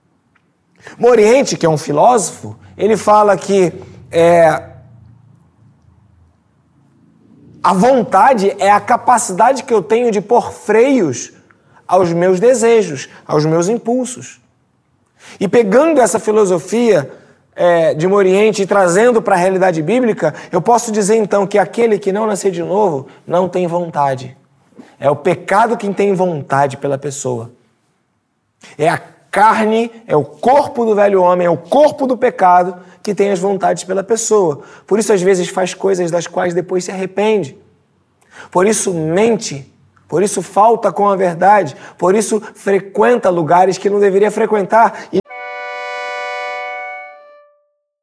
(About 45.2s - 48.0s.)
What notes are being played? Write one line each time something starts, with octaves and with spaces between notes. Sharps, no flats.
B4 D5 F#5